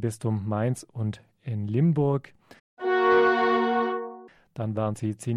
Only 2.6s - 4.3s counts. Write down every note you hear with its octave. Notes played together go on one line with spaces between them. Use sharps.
A#3 F#4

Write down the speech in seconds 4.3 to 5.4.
Dann waren sie zehn